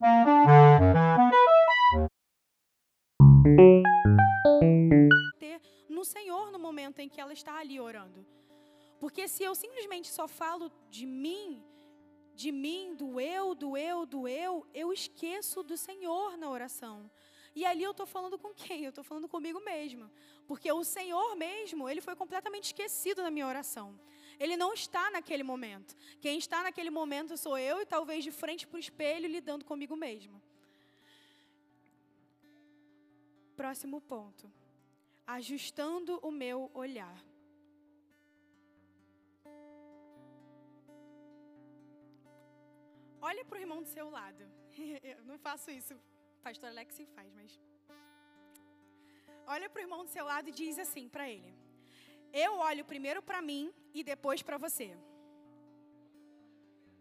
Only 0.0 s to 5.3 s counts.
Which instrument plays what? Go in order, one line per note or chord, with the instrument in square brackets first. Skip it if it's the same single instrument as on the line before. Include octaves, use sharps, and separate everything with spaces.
[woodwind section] A#3
D4
D3
F#2
E3
B3
B4
E5
B5
D#2
[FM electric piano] C#2
D3
F#3
G#5
G#2
G5
D4
E3
D3
F#6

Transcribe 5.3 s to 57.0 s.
ter no Senhor no momento em que ela está ali orando. Porque se eu simplesmente só falo de mim, de mim, do eu, do eu, do eu, eu esqueço do Senhor na oração. E ali eu estou falando com quem? Eu estou falando comigo mesmo. Porque o Senhor mesmo, ele foi completamente esquecido na minha oração. Ele não está naquele momento. Quem está naquele momento sou eu e talvez de frente para o espelho lidando comigo mesmo. Próximo ponto. Ajustando o meu olhar. Olha para o irmão do seu lado. Eu não faço isso. Pastor Alex faz, mas. Olha para o irmão do seu lado e diz assim para ele: Eu olho primeiro para mim e depois para você.